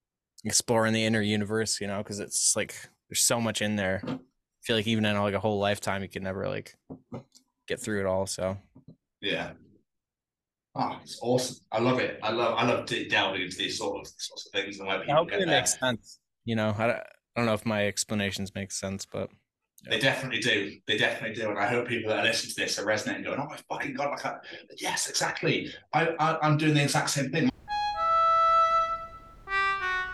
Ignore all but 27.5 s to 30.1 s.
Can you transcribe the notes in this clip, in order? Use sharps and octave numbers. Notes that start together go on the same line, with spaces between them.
G#5
E5
G4
F#4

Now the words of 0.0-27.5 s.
exploring the inner universe, you know, because it's like there's so much in there. I feel like even in like a whole lifetime, you can never like get through it all. So yeah. Oh, it's awesome! I love it. I love I love delving into these sort of sorts of things and where people I hope it there. makes sense. You know, I I don't know if my explanations make sense, but they definitely do. They definitely do. And I hope people that are listening to this are resonating, going, "Oh my fucking god!" Like, I, yes, exactly. I, I am doing the exact same thing.